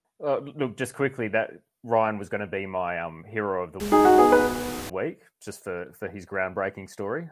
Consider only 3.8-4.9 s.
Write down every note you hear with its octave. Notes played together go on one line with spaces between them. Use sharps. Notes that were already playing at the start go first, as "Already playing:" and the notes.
Already playing: G#3
D#4 G#4
F#4
B3 G#4
B4